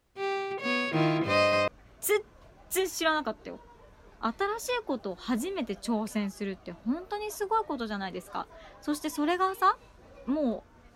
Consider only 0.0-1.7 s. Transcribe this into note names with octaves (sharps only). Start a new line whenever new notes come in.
G4
B3 C#5
D#3 E4 F4
G2 C5 D#5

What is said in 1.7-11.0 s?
全然知らなかったよ。新しいことを初めて挑戦するって本当にすごいことじゃないですか。そしてそれがさ、もう、